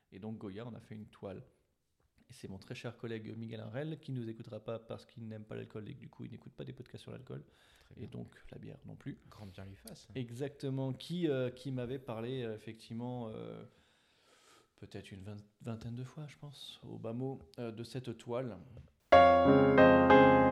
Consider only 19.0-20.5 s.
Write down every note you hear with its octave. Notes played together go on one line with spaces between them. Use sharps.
F2 C#5 F5
C#3 G#3 C4
F2 C5 D#5
C#3 G#3 C4 G#4 C5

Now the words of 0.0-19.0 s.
Et donc Goya, on a fait une toile. Et c'est mon très cher collègue Miguel Arel qui nous écoutera pas parce qu'il n'aime pas l'alcool et que du coup il n'écoute pas des podcasts sur l'alcool, et donc la bière non plus. Grand bien lui fasse. Exactement, qui, euh, qui m'avait parlé euh, effectivement euh, peut-être une vingt- vingtaine de fois, je pense, au bas mot, euh, de cette toile.